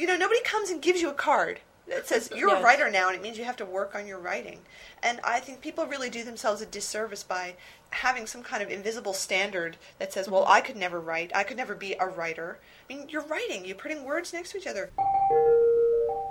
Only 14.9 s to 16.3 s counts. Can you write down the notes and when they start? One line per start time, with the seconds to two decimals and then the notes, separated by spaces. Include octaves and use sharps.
14.98 G5
15.14 G5
15.30 A#4
15.46 A#4
15.61 A#4
15.77 A#4
15.93 D5
16.09 G5